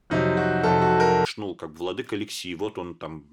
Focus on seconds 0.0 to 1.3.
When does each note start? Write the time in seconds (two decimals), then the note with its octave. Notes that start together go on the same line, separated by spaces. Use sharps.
0.10 F2 C3 F#3 D#4
0.37 F#4
0.63 F2 C3 F#3 A4
0.82 F#4
1.00 A#4